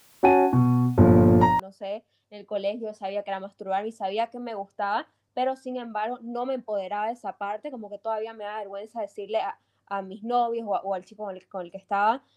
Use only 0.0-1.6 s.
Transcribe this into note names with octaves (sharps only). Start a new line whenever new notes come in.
C#4 F#4 F#5 G#5 A5 D#7
B2
G1 A#2 F3
A#5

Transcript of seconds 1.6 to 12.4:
no sé, en el colegio sabía que era masturbar y sabía que me gustaba, pero sin embargo no me empoderaba de esa parte, como que todavía me da vergüenza decirle a, a mis novios o, al chico con el, que estaba,